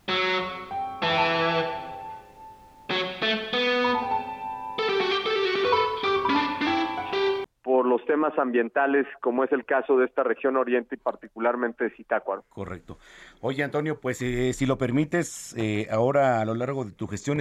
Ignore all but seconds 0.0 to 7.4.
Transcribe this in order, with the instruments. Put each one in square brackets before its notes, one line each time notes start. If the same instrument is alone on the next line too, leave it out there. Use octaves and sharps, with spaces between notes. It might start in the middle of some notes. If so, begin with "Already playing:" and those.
[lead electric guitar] F#3 [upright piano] E6
[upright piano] C#6
G5
[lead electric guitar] E3 [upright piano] A5
[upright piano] G5
A5
[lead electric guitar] F#3
A3
B3
[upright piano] B5
A5
G5
A5
[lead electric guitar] A4
G4
F#4
G4
A4
G4
F#4
G4
[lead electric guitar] B4 [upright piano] C#6
[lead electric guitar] A4 [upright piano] B5
[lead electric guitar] G4 [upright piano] D6
[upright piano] C#6
[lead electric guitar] C#4 [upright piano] B5
[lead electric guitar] D4 [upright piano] A5
[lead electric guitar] D4
[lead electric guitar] E4 [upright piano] G5
[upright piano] F#5
[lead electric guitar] G4